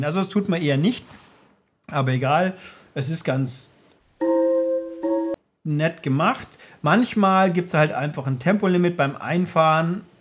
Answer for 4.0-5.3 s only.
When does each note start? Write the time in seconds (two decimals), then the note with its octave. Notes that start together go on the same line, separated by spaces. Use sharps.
4.21 E4 C5
5.03 E4 C#5